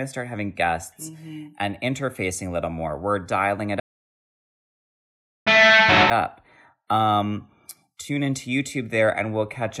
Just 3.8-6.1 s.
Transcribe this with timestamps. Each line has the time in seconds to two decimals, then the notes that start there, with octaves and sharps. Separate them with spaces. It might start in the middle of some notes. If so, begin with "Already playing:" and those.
5.47 A3
5.89 G#2 F#3